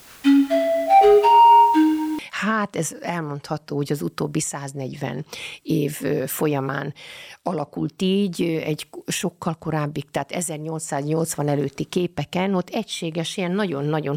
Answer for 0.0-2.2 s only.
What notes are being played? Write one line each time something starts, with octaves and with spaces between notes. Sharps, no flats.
C#4
E5
G5
G#4
A#5
D#4